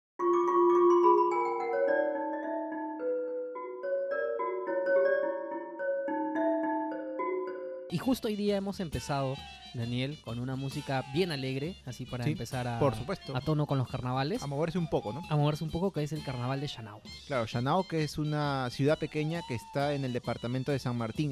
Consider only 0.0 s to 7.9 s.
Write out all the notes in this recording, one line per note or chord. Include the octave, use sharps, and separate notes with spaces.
F4 C#6
D6
F4 C#6
D6
F4 C#6
C6
G#4 B5
B5
A#4 G#5
G5
A#4 F#5
C#5
D#4 D5
D#4
D#5
D#4 E5
D#4
B4
B4
F#4
C#5
A#4 D5
F#4
E4 C#5
C#5
G4
D5
E4
E4
C#5
D#4
D#4 E5
D#4
C5
F#4
C5